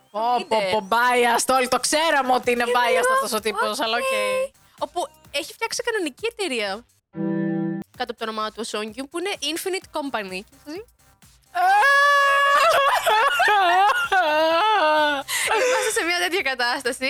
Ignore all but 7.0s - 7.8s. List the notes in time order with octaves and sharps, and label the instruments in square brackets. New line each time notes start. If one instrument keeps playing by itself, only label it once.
[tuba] E3 [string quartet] G3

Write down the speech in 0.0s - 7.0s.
Πω, πω, πω, biased. Όλοι το ξέραμε ότι είναι biased αυτός ο τύπος, αλλά οκ. Όπου έχει φτιάξει κανονική εταιρεία